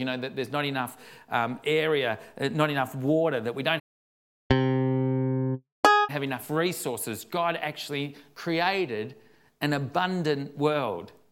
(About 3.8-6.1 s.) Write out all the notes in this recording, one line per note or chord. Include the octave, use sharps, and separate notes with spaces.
C3
G#4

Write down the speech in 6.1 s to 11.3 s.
have enough resources. God actually created an abundant world.